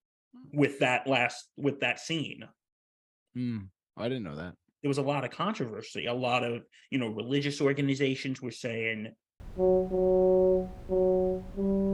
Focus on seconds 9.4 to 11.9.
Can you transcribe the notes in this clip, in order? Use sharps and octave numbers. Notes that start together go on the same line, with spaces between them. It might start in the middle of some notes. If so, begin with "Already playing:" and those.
F#3
F#3
F#3
G3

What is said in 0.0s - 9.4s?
with that last with that scene Hmm. I didn't know that. there was a lot of controversy. A lot of, you know, religious organizations were saying,